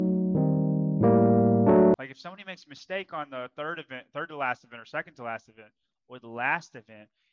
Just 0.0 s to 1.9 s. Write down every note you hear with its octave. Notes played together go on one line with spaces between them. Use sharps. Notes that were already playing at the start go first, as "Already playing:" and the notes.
Already playing: F#3 A3 D#4
D#3 G3 C4 D#4
A2 G3 A#3
F#3 A3 D4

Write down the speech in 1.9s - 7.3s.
Like if somebody makes a mistake on the third event, third to last event, or second to last event, or the last event,